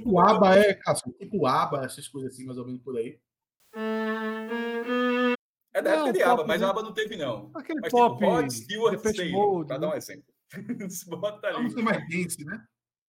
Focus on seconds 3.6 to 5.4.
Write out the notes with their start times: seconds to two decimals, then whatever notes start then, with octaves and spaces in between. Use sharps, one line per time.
3.75 A3
4.49 A#3
4.85 B3